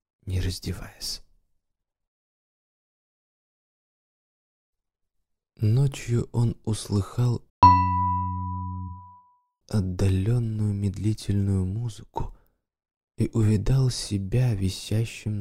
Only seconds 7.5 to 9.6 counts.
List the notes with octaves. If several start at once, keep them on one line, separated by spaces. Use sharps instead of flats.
F#2 B5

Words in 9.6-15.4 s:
отдаленную медлительную музыку и увидал себя висящим